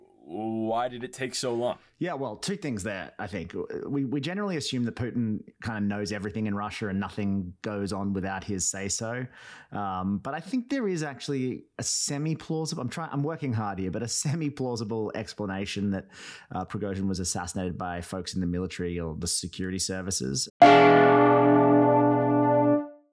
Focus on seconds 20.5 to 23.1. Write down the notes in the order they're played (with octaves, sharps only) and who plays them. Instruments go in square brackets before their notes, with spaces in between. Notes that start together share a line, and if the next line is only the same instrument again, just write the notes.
[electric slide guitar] B2 F#4 G#4 [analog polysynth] D4 [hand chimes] F5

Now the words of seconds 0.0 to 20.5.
Why did it take so long? Yeah, well, two things there, I think. We, we generally assume that Putin kind of knows everything in Russia and nothing goes on without his say so. Um, but I think there is actually a semi plausible, I'm trying, I'm working hard here, but a semi plausible explanation that uh, Prigozhin was assassinated by folks in the military or the security services.